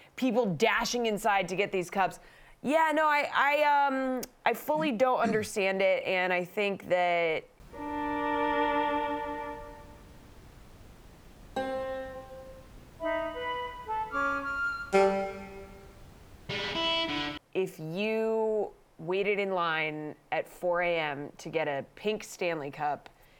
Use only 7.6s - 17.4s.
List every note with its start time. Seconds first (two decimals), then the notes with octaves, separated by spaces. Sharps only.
7.76 D4 A#4
11.56 C4
13.00 D#4 E5 B5
13.34 B4 B5
13.87 A4
14.12 C#4 D6 F6
14.44 F6
14.93 G3 A4
16.50 G3 G#3
16.75 E4
17.09 D3